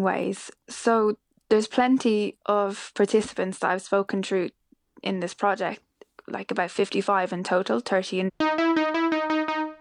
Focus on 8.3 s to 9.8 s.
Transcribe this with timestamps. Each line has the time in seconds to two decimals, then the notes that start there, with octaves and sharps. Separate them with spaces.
8.40 D#4
8.58 E4
8.76 D#4
8.94 E4
9.12 D#4
9.30 D#4
9.48 D#4